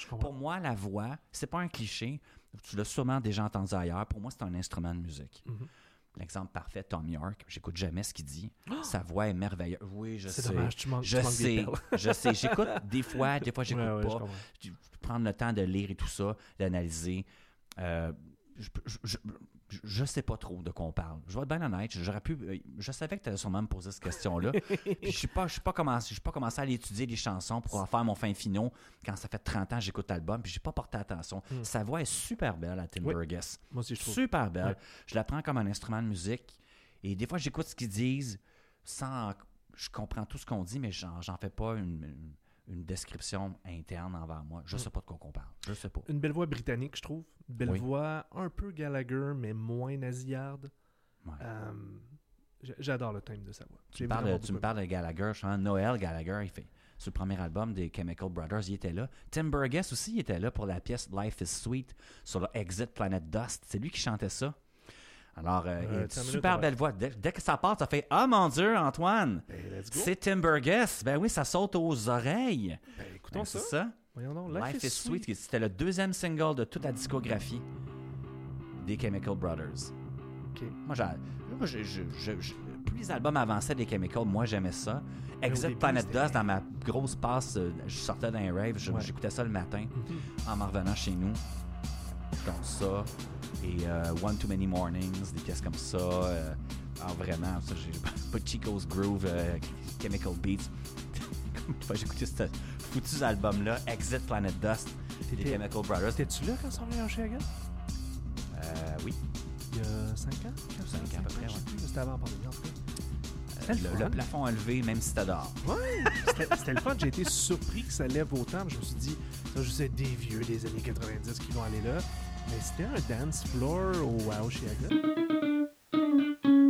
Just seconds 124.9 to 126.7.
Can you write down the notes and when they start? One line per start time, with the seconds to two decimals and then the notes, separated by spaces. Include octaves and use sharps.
124.91 D#4
125.04 D#4
125.17 E4
125.30 D#4
125.42 D4
125.94 D#4
126.02 D4
126.11 C#4
126.18 D4
126.45 C#4